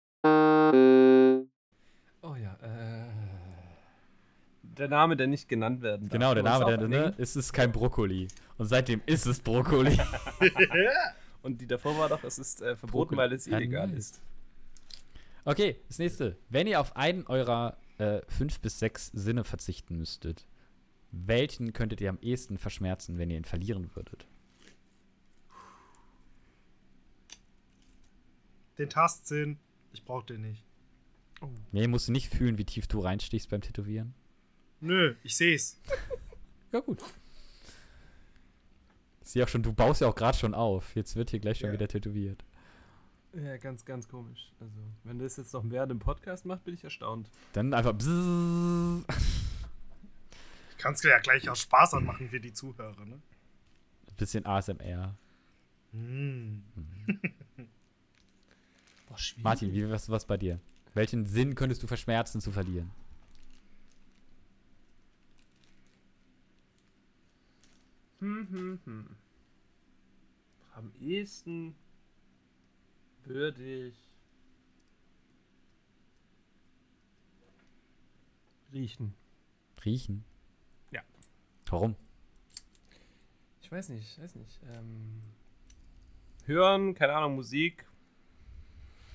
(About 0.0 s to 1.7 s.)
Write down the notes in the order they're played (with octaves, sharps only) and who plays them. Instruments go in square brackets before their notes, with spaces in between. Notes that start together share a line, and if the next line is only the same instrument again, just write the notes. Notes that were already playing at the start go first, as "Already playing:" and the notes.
[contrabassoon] D#3
C3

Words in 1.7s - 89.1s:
Oh ja, äh. Der Name, der nicht genannt werden darf. Genau, der Name, ist der, ne? eng. Es ist kein Brokkoli. Und seitdem ist es Brokkoli. Und die davor war doch, es ist äh, verboten, Brokkoli. weil es Ja, illegal nice. ist. Okay, das nächste. Wenn ihr auf einen eurer äh, fünf bis sechs Sinne verzichten müsstet, welchen könntet ihr am ehesten verschmerzen, wenn ihr ihn verlieren würdet? Den Tastsinn, ich brauch den nicht. Nee, musst du nicht fühlen, wie tief du reinstichst beim Tätowieren. Nö, ich seh's. Ja, gut. Ich sehe auch schon, du baust ja auch gerade schon auf. Jetzt wird hier gleich schon Ja. wieder tätowiert. Ja, ganz, ganz komisch. Also, wenn das jetzt noch während dem Podcast macht, bin ich erstaunt. Dann einfach bzzz. Ich kann's ja gleich aus Spaß anmachen für die Zuhörer, ne? Bisschen ASMR. Hm. Boah. Martin, wie was was bei dir? Welchen Sinn könntest du verschmerzen zu verlieren? Hm, hm, hm. Am ehesten würde ich riechen. Riechen? Ja. Warum? Ich weiß nicht, ich weiß nicht. Ähm, hören, keine Ahnung, Musik. Ich